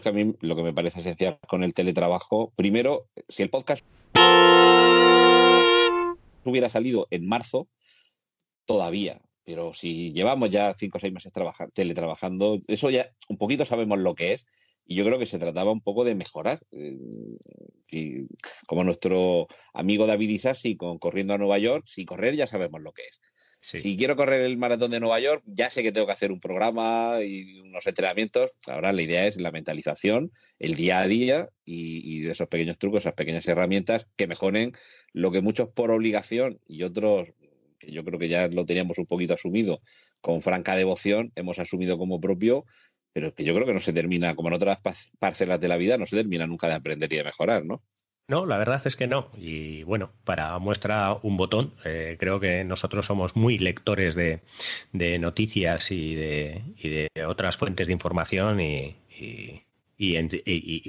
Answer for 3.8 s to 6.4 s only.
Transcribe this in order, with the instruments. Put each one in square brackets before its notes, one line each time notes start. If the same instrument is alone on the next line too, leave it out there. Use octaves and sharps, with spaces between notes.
[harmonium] F3 B3 [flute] F4 [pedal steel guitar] A4 [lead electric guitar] A#4